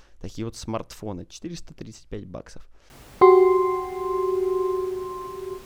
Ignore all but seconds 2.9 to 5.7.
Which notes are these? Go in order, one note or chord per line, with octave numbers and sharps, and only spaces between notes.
F#4 G4 C6